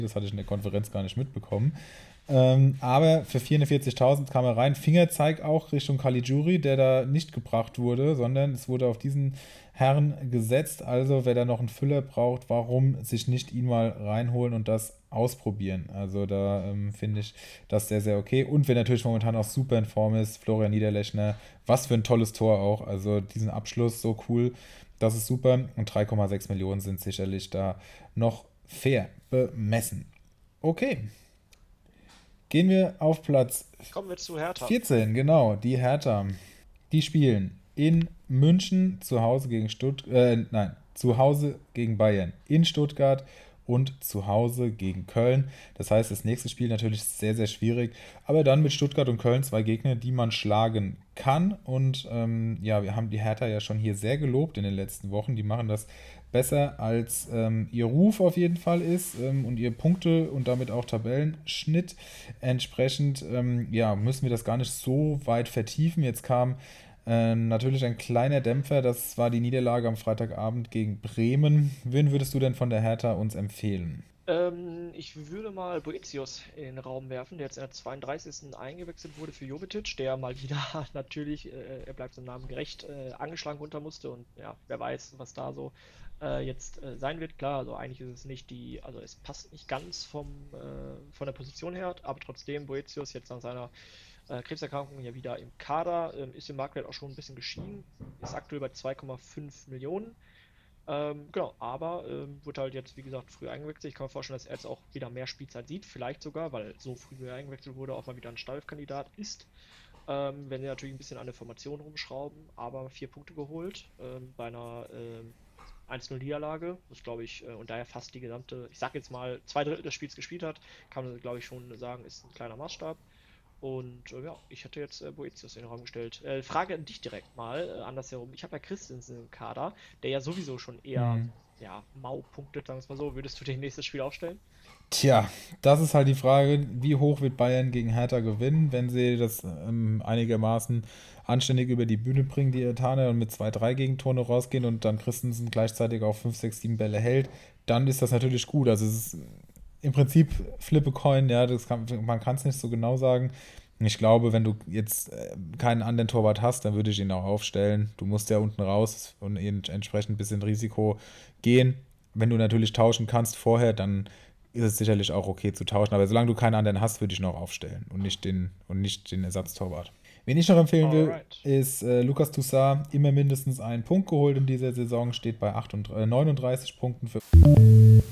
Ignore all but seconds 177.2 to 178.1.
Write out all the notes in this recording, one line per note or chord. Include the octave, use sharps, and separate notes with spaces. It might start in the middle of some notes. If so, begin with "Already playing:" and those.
E2
D3
A2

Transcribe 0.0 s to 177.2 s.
Das hatte ich in der Konferenz gar nicht mitbekommen. Ähm, aber für 440.000 kam er rein. Fingerzeig auch Richtung Caligiuri, der da nicht gebracht wurde, sondern es wurde auf diesen Herrn gesetzt. Also, wer da noch einen Füller braucht, warum sich nicht ihn mal reinholen und das ausprobieren? Also, da ähm, finde ich das sehr, sehr okay. Und wer natürlich momentan auch super in Form ist, Florian Niederlechner, was für ein tolles Tor auch. Also, diesen Abschluss so cool. Das ist super. Und 3,6 Millionen sind sicherlich da noch fair bemessen. Okay. Gehen wir auf Platz Kommen wir zu Hertha. 14, genau, die Hertha. Die spielen in München zu Hause gegen Stuttgart, äh, nein, zu Hause gegen Bayern, in Stuttgart und zu Hause gegen Köln. Das heißt, das nächste Spiel natürlich sehr, sehr schwierig. Aber dann mit Stuttgart und Köln zwei Gegner, die man schlagen kann. Und ähm, ja, wir haben die Hertha ja schon hier sehr gelobt in den letzten Wochen. Die machen das besser, als ähm, ihr Ruf auf jeden Fall ist ähm, und ihr Punkte und damit auch Tabellenschnitt. Entsprechend ähm, ja, müssen wir das gar nicht so weit vertiefen. Jetzt kam ähm, natürlich ein kleiner Dämpfer, das war die Niederlage am Freitagabend gegen Bremen. Wen würdest du denn von der Hertha uns empfehlen? Ähm, ich würde mal Boetius in den Raum werfen, der jetzt in der 32. eingewechselt wurde für Jovetic, der mal wieder natürlich, äh, er bleibt seinem Namen gerecht, äh, angeschlagen runter musste und ja, wer weiß, was da so äh, jetzt äh, sein wird. Klar, also eigentlich ist es nicht die, also es passt nicht ganz vom, äh, von der Position her, aber trotzdem Boetius jetzt nach seiner äh, Krebserkrankung ja wieder im Kader, ähm, ist im Marktwert auch schon ein bisschen gestiegen, ist aktuell bei 2,5 Millionen. Ähm, genau, aber ähm, wird halt jetzt, wie gesagt, früh eingewechselt. Ich kann mir vorstellen, dass er jetzt auch wieder mehr Spielzeit sieht, vielleicht sogar, weil so früh eingewechselt wurde, auch mal wieder ein Stallkandidat ist. Ähm, wenn sie natürlich ein bisschen an der Formation rumschrauben, aber vier Punkte geholt ähm, bei einer ähm, 1-0-Niederlage. Das glaube ich, äh, und daher fast die gesamte, ich sag jetzt mal, zwei Drittel des Spiels gespielt hat, kann man glaube ich schon sagen, ist ein kleiner Maßstab. Und äh, ja, ich hatte jetzt äh, Boetius in den Raum gestellt. Äh, Frage an dich direkt mal, äh, andersherum. Ich habe ja Christensen im Kader, der ja sowieso schon eher mhm. ja, mau punktet, sagen wir es mal so. Würdest du den nächstes Spiel aufstellen? Tja, das ist halt die Frage, wie hoch wird Bayern gegen Hertha gewinnen, wenn sie das ähm, einigermaßen anständig über die Bühne bringen, die Etane, und mit zwei, drei Gegentore rausgehen und dann Christensen gleichzeitig auf 5, 6, 7 Bälle hält, dann ist das natürlich gut. Also es ist im Prinzip Flippe Coin, ja, das kann, man kann es nicht so genau sagen. Ich glaube, wenn du jetzt äh, keinen anderen Torwart hast, dann würde ich ihn auch aufstellen. Du musst ja unten raus und entsprechend ein bisschen Risiko gehen. Wenn du natürlich tauschen kannst vorher, dann ist es sicherlich auch okay zu tauschen. Aber solange du keinen anderen hast, würde ich noch aufstellen und nicht den, und nicht den Ersatztorwart. Wen ich noch empfehlen will, Alright. ist äh, Lukas Toussaint. Immer mindestens einen Punkt geholt in dieser Saison, steht bei 38, äh, 39 Punkten für